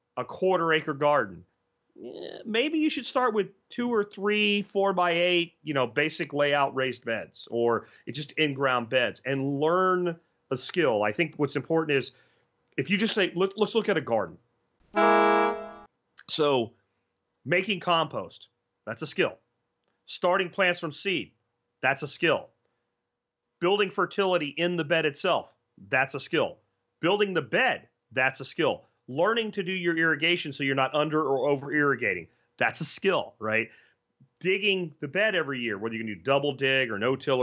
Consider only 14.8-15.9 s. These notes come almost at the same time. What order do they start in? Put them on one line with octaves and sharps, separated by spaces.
G#3 E4 A#3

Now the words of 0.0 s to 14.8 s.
a quarter acre garden. Eh, maybe you should start with two or three four by eight, you know, basic layout raised beds or just in ground beds and learn a skill. I think what's important is if you just say, let's look at a garden.